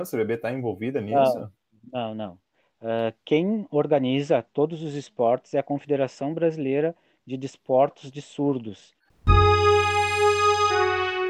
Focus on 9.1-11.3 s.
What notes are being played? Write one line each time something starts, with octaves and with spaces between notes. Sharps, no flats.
F#2 F4 G#4 D#6
F#4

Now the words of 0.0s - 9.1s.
A CBB está envolvida nisso? Não, não. Ah, quem organiza todos os esportes é a Confederação Brasileira de Desportos de Surdos.